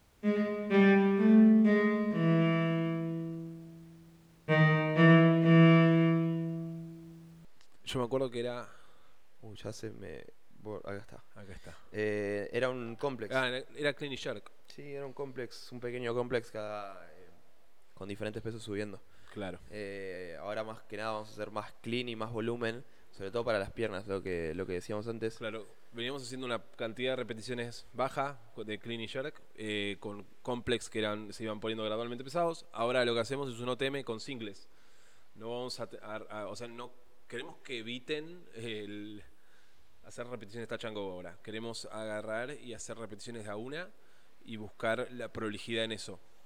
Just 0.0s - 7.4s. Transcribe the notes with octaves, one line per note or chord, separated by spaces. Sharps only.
G#3
G3
A3
G#3
E3
D#3
E3
E3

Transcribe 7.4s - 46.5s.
yo me acuerdo que era. Uy, ya se me. bo- Acá está. Acá está. Eh, era un complex. Ah, era- y jerk. Sí, era un complex, un pequeño complex cada. eh, con diferentes pesos subiendo. Claro. Eh, ahora más que nada vamos a hacer más clean y más volumen, sobre todo para las piernas, lo que, lo que decíamos antes. Claro, veníamos haciendo una cantidad de repeticiones baja de clean y jerk, eh, con complex que eran, se iban poniendo gradualmente pesados. Ahora lo que hacemos es un OTM con singles. No vamos a, a- a- o sea, no queremos que eviten el hacer repeticiones touch and go ahora. Queremos agarrar y hacer repeticiones de a una y buscar la prolijidad en eso.